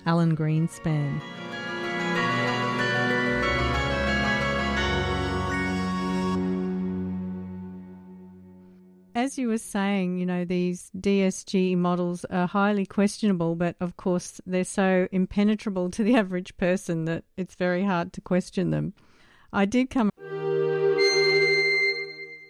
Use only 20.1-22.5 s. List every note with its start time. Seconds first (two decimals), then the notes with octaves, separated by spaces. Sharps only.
20.23 D#3 G4
20.97 C7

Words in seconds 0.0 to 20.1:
Alan Greenspan. As you were saying, you know, these DSGE models are highly questionable, but of course they're so impenetrable to the average person that it's very hard to question them. I did come